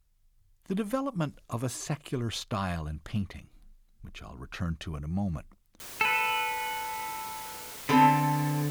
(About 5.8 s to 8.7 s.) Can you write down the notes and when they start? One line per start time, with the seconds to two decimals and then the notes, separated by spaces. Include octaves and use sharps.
6.01 A4 B4
7.89 D3 B3 C4 A4